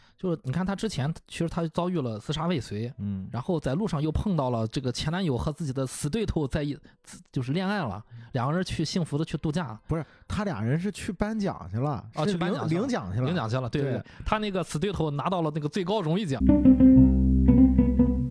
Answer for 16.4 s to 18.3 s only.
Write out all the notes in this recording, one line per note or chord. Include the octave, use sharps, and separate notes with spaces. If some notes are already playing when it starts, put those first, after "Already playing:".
Already playing: C2 C3
D4
C4
C4
C2 C3
B3
C4
B3
B3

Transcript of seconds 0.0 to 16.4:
就是你看他之前，其实他遭遇了自杀未遂，嗯，然后在路上又碰到了这个前男友和自己的死对头在一，就是恋爱了，两个人去幸福的去度假。不是，他俩人是去颁奖去了，啊，去颁奖领奖去了，领奖去了。对对，他那个死对头拿到了那个最高荣誉奖。